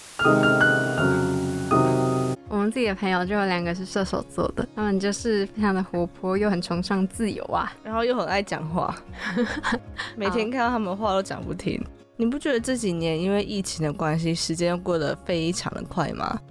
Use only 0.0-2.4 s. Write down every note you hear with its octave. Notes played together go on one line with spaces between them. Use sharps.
F6
C3 D#3 G#3 D#6
F6
F#6
F2 C#3 F#3 F6
C3 D#3 F#3 D#6